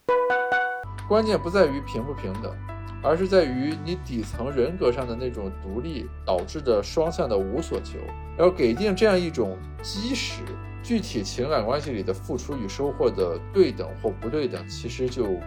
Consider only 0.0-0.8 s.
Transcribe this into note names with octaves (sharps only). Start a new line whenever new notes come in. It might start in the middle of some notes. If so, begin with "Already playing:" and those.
B4
F#5
F#5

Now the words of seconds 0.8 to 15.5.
关键不在于平不平等，而是在于你底层人格上的那种独立导致的双向的无所求。要给定这样一种基石，具体情感关系里的付出与收获的对等或不对等，其实就